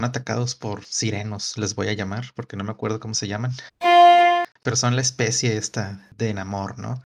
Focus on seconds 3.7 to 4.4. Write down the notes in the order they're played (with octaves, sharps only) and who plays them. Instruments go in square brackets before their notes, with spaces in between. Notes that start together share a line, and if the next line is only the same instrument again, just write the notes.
[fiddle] F4